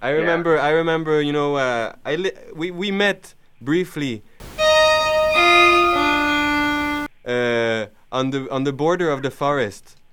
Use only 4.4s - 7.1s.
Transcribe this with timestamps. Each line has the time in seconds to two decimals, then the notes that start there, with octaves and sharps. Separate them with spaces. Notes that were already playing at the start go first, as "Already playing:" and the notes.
4.59 D#5 A#5
5.32 F4 D#6
5.94 D4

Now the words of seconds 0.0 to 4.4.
I remember. I remember. You know, uh, I li- we we met briefly